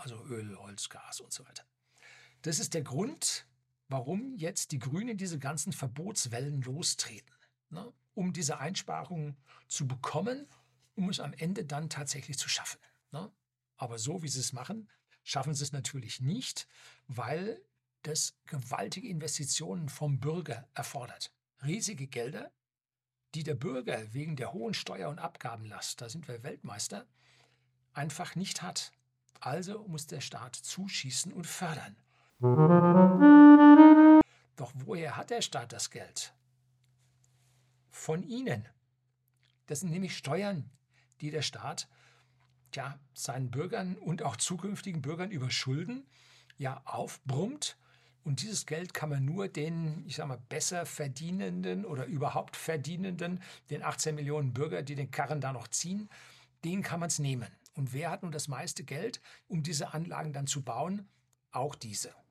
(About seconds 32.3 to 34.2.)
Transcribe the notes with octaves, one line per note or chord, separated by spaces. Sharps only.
B2
D#3
F3
F3
F#3
D4
D4
D#4
D#4